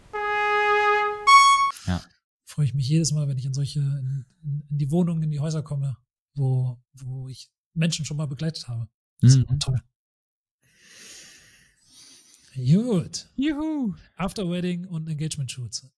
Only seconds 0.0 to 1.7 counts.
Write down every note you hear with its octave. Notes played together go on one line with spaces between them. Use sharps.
G#4
C#6